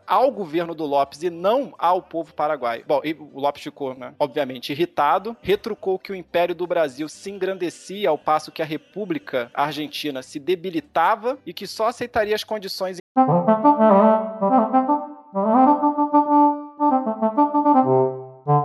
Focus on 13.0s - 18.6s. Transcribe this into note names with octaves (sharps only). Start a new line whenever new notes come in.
C4
D3
F3
A3
D4
A3
G3
A3
G3
C4
A3
C4
D4
G3
A3
C4
D4
D4
D4
D4
D4
D4
C4
A3
A3
D4
D4
D4
C4
C3
D3